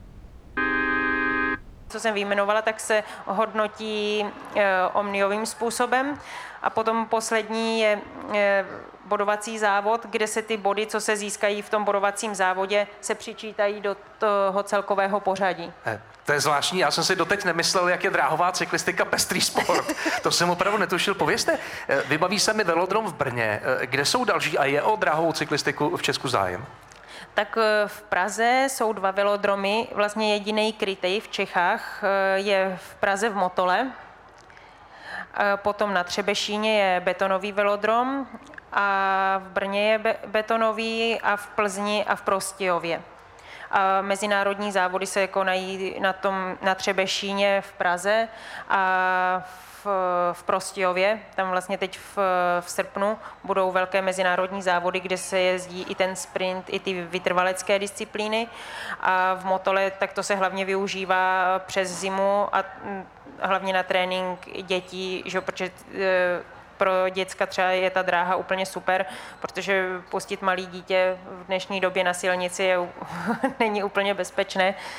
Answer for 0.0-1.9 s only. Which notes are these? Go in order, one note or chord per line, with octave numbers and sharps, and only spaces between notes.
C4 D#4 G4 G#4